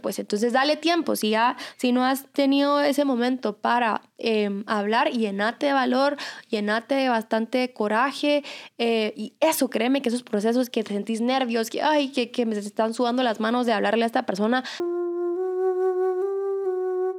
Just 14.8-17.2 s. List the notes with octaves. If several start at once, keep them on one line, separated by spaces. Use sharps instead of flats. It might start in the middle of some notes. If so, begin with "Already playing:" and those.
Already playing: F4
F#4
G4
F#4